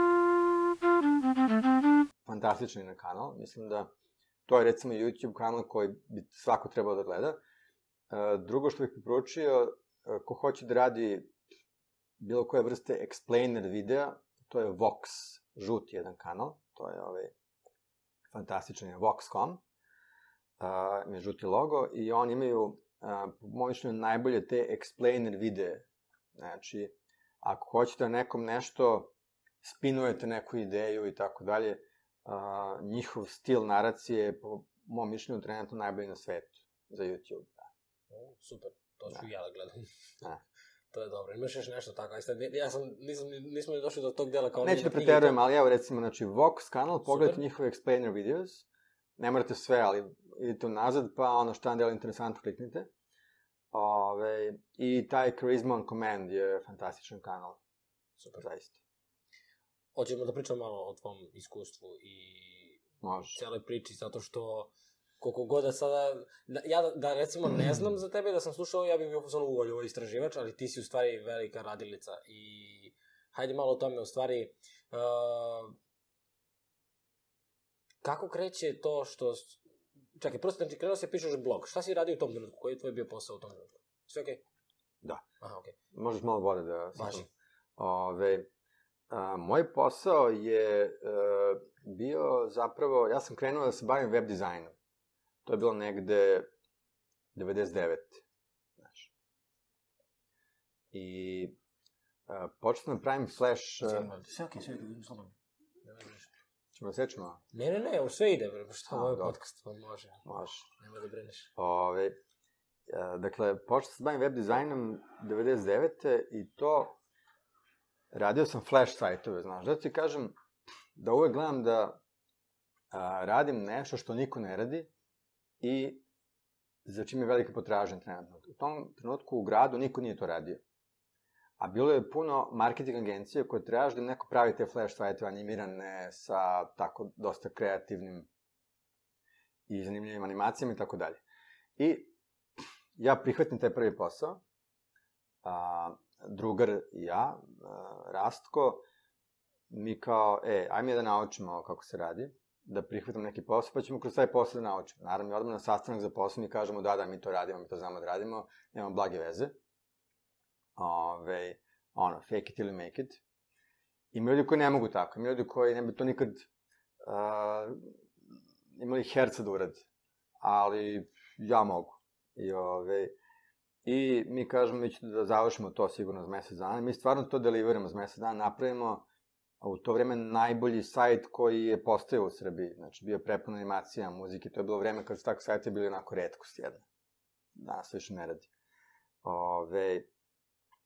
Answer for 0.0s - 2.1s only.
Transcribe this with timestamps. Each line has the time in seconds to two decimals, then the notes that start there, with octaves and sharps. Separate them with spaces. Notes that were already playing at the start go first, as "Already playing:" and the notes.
Already playing: F4
0.81 F4
1.02 D4
1.22 C4
1.35 C4
1.49 A3
1.63 C4
1.82 D4